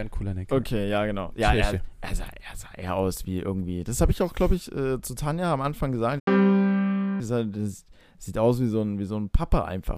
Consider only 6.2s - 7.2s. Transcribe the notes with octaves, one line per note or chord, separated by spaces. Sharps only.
G3 C4 G4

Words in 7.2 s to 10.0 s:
Die sah, das sieht aus wie so ein, wie so ein Papa einfach.